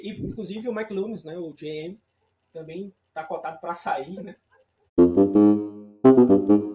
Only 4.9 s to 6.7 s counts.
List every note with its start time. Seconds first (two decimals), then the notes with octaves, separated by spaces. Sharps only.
4.98 F2
5.17 G2
5.35 G#2
6.05 C3
6.17 B2
6.29 G2
6.49 G#2